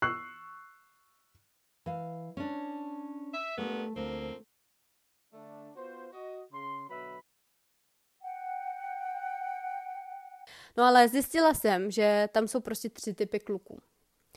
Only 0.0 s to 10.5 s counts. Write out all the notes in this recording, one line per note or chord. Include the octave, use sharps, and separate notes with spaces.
C#6 E6 F#6 C7
E3 F5
C#4 D4
E5
G2 A#2 A3 B3
D2 F3 A#3 C4
D3 A3 D4
B3 F4 F#4 C5
F#4 D#5
C#3 C6
B2 D3 F#3 B4 E5 B5
F#5 G5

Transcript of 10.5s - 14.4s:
No ale zjistila jsem, že tam jsou prostě tři typy kluků.